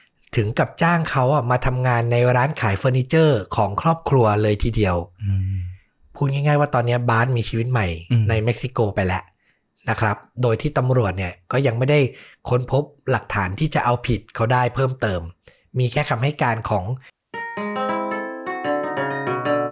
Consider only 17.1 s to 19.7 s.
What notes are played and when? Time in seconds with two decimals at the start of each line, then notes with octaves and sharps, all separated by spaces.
17.34 A#4
17.57 G#3
17.76 C4
17.89 E4
18.11 A4
18.46 F#4
18.64 D3
18.83 D#4
18.97 C#3
19.10 D#5
19.27 B2
19.45 D3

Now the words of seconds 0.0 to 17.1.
ถึงกับจ้างเขาอะมาทำงานในร้านขายเฟอร์นิเจอร์ของครอบครัวเลยทีเดียวอืมพูดง่ายๆว่าตอนนี้บาร์ตมีชีวิตใหม่อืมในเม็กซิโกไปแล้วนะครับ โดยที่ตำรวจเนี่ยก็ยังไม่ได้ค้นพบหลักฐานที่จะเอาผิดเขาได้เพิ่มเติมมีแค่คำให้การของ